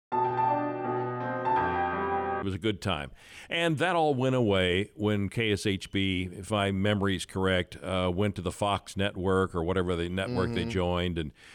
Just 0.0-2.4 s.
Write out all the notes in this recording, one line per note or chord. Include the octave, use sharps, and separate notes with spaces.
B2 A5
G5
A5
D4
B2
C4
A5
F2 G5
G3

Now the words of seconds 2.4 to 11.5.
was a good time, and that all went away when KSHB, if my memory is correct, uh, went to the Fox network or whatever the network they Mhm. joined and